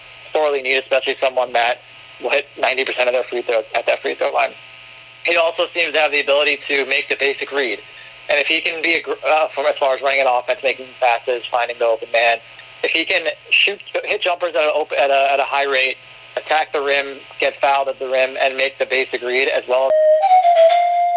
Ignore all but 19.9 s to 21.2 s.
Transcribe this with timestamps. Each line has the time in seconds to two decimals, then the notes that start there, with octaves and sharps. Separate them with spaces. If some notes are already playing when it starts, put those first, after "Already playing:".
Already playing: D#5
20.21 G5
20.28 F#5
20.42 F5
20.55 E5
20.69 F5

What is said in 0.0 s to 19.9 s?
sorely need, especially someone that will hit 90% of their free throws at that free throw line. He also seems to have the ability to make the basic read. And if he can be, uh, from as far as running an offense, making passes, finding the open man, if he can shoot, hit jumpers at a, at a, at a high rate, attack the rim, get fouled at the rim, and make the basic read, as well